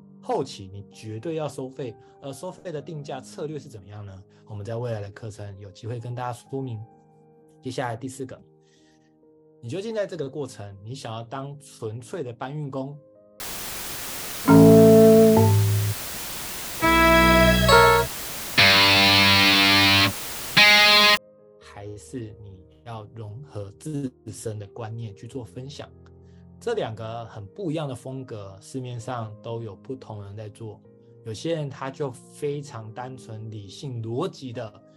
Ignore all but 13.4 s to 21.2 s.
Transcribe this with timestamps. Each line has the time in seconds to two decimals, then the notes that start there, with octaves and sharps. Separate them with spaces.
14.48 A2 E3 A3 C#4
15.37 G#2
16.83 B1 E4 E5 G#6
17.69 A4 A#4 C#5
18.59 G2
20.58 G#3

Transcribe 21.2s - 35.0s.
还是你要融合自身的观念去做分享？这两个很不一样的风格，市面上都有不同人在做。有些人他就非常单纯、理性、逻辑的